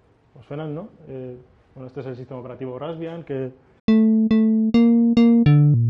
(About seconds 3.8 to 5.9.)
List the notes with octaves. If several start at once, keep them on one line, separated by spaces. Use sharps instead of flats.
A3
A3
A#3
A#3
D3
A#2